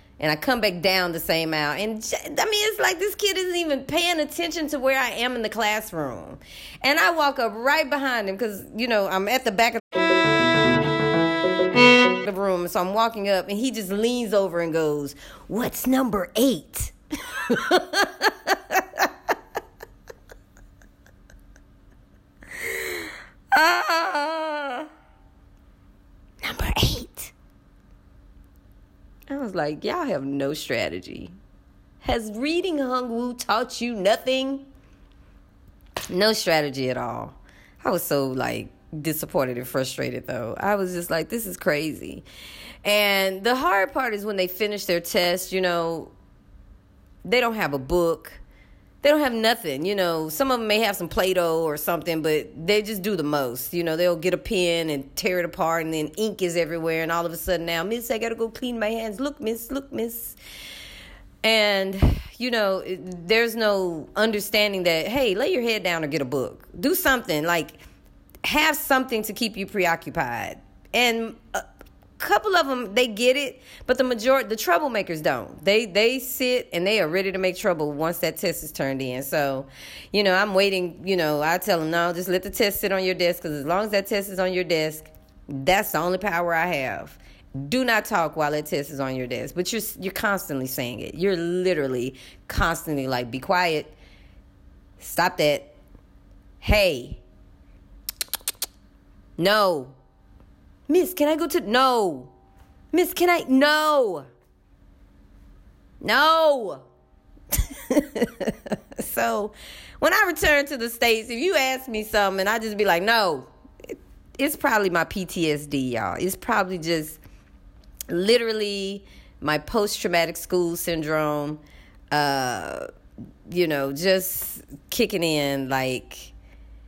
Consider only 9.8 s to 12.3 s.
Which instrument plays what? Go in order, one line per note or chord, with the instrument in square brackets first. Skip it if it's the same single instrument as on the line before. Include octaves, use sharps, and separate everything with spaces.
[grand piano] F#3 [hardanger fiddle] E4
[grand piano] F#3
D3
B2
D3
B2
D3
[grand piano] D3 [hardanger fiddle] E4
[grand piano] D3
E3
F#3
F#3
[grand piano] D3 [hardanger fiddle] B3
[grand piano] F#3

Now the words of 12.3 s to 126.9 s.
the room. So I'm walking up and he just leans over and goes, What's number eight? Ah, number eight. I was like, y'all have no strategy. Has reading Hangul taught you nothing? No strategy at all. I was so like disappointed and frustrated though. I was just like, this is crazy. And the hard part is when they finish their test, you know, they don't have a book they don't have nothing. You know, some of them may have some Play Doh or something, but they just do the most. You know, they'll get a pen and tear it apart, and then ink is everywhere, and all of a sudden now, Miss, I gotta go clean my hands. Look, Miss, look, Miss. And, you know, there's no understanding that, hey, lay your head down or get a book. Do something. Like, have something to keep you preoccupied. And, a couple of them they get it, but the majority the troublemakers don't. They they sit and they are ready to make trouble once that test is turned in. So, you know, I'm waiting. You know, I tell them no, just let the test sit on your desk because as long as that test is on your desk, that's the only power I have. Do not talk while that test is on your desk. But you're you're constantly saying it. You're literally constantly like, be quiet. Stop that. Hey. No. Miss, can I go to no? Miss, can I no? No. so when I return to the States, if you ask me something, I just be like, no. It's probably my PTSD, y'all. It's probably just literally my post traumatic school syndrome, uh, you know, just kicking in like,